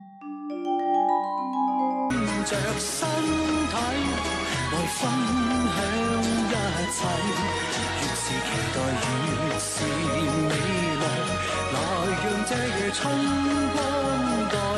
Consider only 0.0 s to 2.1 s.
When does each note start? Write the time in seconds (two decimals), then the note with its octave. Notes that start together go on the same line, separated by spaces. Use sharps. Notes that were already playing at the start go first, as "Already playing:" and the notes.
Already playing: G3
0.21 D4
0.50 F4 D5
0.65 G5
0.79 G3 G5
0.94 G#5
1.09 G3 B5
1.24 C6
1.38 C4 B5
1.53 G#5
1.68 D#4 D5
1.79 C5
1.91 D5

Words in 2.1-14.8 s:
着身体，来分享一切？越是期待，越是美丽。来让这夜春光代